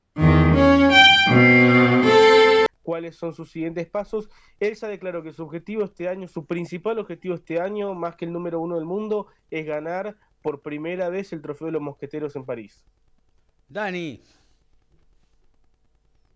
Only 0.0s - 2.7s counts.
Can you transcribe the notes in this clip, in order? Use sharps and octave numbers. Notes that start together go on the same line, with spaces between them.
E2 D#3
C#4
G5
B2 C4
C4 A4